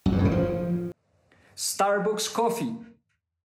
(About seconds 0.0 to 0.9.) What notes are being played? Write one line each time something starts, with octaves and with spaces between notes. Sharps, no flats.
F#2
G2
A2
C#3
F3